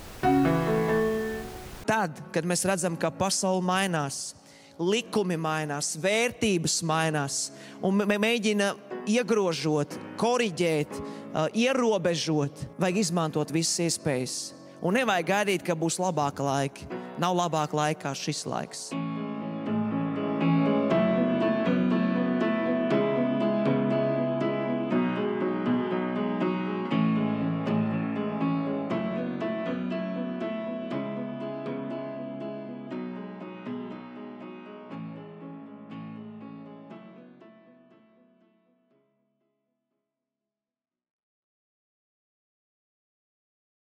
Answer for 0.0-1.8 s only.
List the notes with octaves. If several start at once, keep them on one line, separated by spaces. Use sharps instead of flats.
C#3 F#4
E3
A3
A3